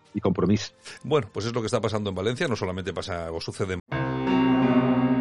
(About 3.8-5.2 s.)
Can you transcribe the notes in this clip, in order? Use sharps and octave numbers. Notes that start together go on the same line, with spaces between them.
C2 C3
F#3
B2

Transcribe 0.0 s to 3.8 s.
y, compromiso. Bueno, pues es lo que está pasando en Valencia, no solamente pasa o sucede en